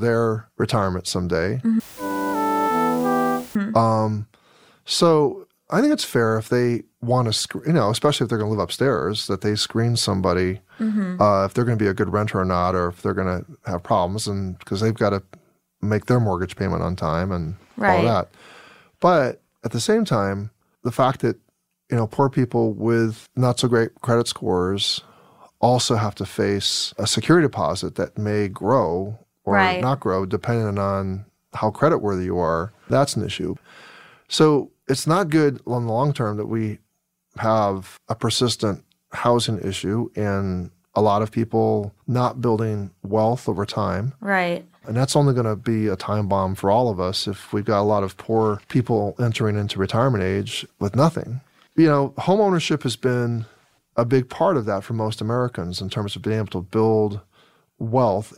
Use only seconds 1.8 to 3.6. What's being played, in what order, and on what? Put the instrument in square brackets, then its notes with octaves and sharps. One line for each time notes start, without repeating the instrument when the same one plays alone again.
[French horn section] A2 G3 D4 [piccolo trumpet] B4
[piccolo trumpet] A4
[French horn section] E2 E3 B3
[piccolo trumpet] G4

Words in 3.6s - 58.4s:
Um, so I think it's fair if they want to, sc- you know, especially if they're going to live upstairs, that they screen somebody uh, if they're going to be a good renter or not, or if they're going to have problems, and because they've got to make their mortgage payment on time and all that. But at the same time, the fact that you know poor people with not so great credit scores also have to face a security deposit that may grow or Right. not grow depending on how creditworthy you are. That's an issue. So it's not good on the long term that we have a persistent housing issue and a lot of people not building wealth over time. Right. And that's only going to be a time bomb for all of us if we've got a lot of poor people entering into retirement age with nothing. You know, home ownership has been a big part of that for most Americans in terms of being able to build wealth